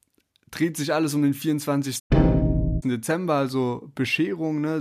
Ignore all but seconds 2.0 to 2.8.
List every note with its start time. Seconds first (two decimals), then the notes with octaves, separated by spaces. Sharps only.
2.12 D#1 A1 C3 D#3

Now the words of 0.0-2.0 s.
dreht sich alles um den 24.